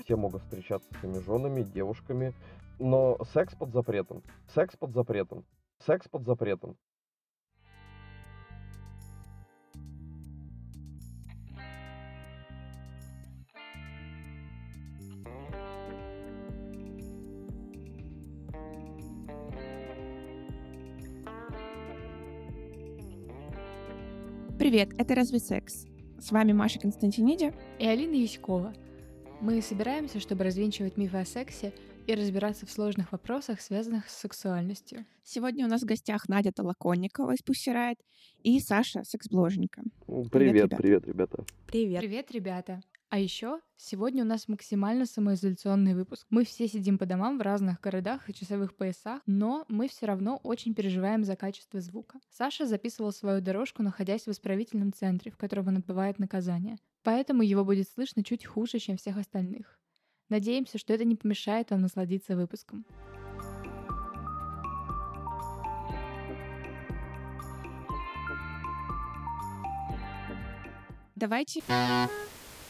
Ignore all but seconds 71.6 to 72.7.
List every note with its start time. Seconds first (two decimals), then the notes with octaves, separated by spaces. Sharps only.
71.70 B2 F#4 B4
71.88 F#4 B4
72.07 G#4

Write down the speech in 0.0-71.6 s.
Все могут встречаться с своими женами, девушками, но секс под запретом. Секс под запретом. Секс под запретом. Привет, это «Разве секс?» С вами Маша Константиниди и Алина Яськова. Мы собираемся, чтобы развенчивать мифы о сексе и разбираться в сложных вопросах, связанных с сексуальностью. Сегодня у нас в гостях Надя Толоконникова из Пусть и Саша Секс-бложенька. Привет, привет, привет, ребята. Привет. Привет, ребята. А еще сегодня у нас максимально самоизоляционный выпуск. Мы все сидим по домам в разных городах и часовых поясах, но мы все равно очень переживаем за качество звука. Саша записывал свою дорожку, находясь в исправительном центре, в котором он отбывает наказание. Поэтому его будет слышно чуть хуже, чем всех остальных. Надеемся, что это не помешает вам насладиться выпуском. Давайте